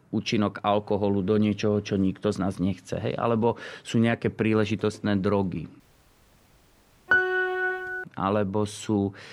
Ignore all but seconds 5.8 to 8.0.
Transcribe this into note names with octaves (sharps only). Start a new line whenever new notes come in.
F#4 F#6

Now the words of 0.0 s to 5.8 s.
účinok alkoholu do niečoho, čo nikto z nás nechce. Hej? Alebo sú nejaké príležitostné drogy.